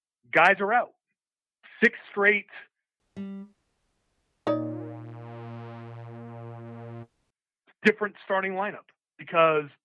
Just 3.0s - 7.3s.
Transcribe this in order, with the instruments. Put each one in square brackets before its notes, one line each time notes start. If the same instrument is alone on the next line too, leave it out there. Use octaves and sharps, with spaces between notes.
[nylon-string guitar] G3
[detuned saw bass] A#2 [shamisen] D#4 C#5 D5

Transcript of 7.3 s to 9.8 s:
different starting lineup because